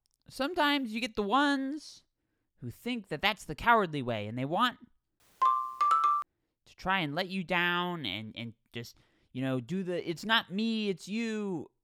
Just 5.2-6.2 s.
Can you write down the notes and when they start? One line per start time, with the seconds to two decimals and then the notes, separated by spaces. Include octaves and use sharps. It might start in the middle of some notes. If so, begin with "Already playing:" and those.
5.42 C6
5.45 D6
5.81 D6
5.91 E6
6.04 D6